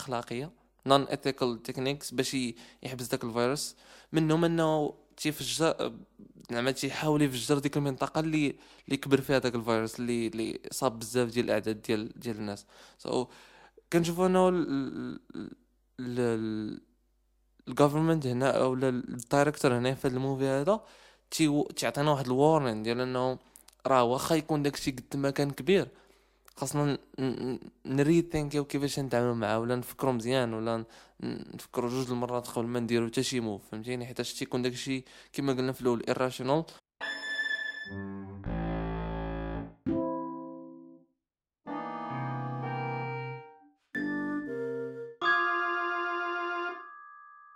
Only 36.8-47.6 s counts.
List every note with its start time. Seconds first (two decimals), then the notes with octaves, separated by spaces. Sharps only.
37.01 A6
37.88 G2
38.46 A1
39.87 C4 E4
41.67 E3 A#3 B3 D4 D#4
42.10 C3
42.63 A#4 G5
43.95 G1 D4 A6
44.47 C3 A#4
45.22 F4 D6 D#6 G#6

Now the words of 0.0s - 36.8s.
أخلاقية non-ethical techniques باش يحبس داك الفيروس. منهم إنه تيفجر زعما تيحاول يفجر ديك المنطقة اللي اللي كبر فيها داك الفيروس اللي اللي صاب بزاف ديال الأعداد ديال ديال الناس. so so, كنشوفوا إنه ال government هنا أو ال director هنا في ال movie هذا تيعطينا واحد ال warning ديال إنه راه واخا يكون داكشي قد ما كان كبير. خاصنا نrethinkيو كيفاش نتعاملوا معاه ولا نفكروا مزيان ولا نفكروا جوج المرات قبل ما نديرو حتى شي move فهمتيني؟ حيت تيكون داكشي كما قلنا في الأول irrational